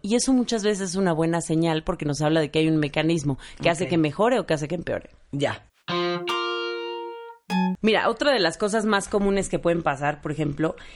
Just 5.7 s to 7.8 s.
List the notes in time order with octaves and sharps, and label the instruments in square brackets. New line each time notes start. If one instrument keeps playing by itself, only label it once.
[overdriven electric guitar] F3 [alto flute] F4
[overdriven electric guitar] A#4 [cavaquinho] C6 D6
[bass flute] F#3 [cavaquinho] G#5 A5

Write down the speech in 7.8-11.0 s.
Mira, otra de las cosas más comunes que pueden pasar, por ejemplo,